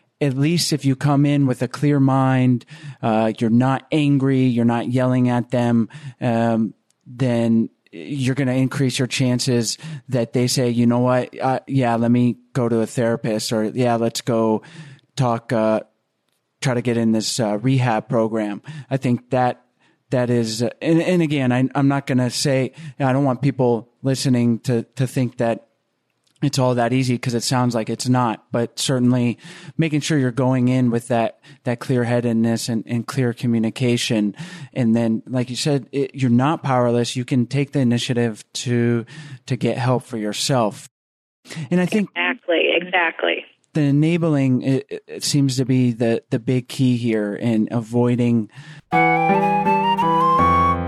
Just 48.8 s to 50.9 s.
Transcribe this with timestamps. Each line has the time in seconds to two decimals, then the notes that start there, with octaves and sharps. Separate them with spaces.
48.92 E3 F#5
49.17 G5
49.29 G3
49.35 A5
49.41 G#5
49.65 G3 A5
49.84 A#5
49.97 A#5
50.02 E3 B5
50.21 C6
50.38 F2 C#6